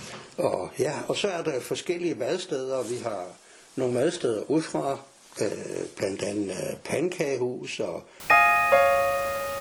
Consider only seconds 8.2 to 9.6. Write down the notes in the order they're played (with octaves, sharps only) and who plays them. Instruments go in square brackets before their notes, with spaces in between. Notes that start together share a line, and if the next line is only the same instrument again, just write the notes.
[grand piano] F5 G#5 [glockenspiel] D#6 A#6 D#7
[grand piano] C#5 F5